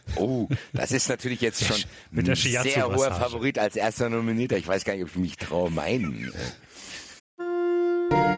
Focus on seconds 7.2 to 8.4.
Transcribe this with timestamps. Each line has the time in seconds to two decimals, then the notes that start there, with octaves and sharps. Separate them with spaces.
7.39 F4
8.11 D3 F#3 A#4 F5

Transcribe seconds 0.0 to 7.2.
Oh, das ist natürlich jetzt schon Mit der ein sehr hoher Favorit als erster Nominierter. Ich weiß gar nicht, ob ich mich traue, meinen äh,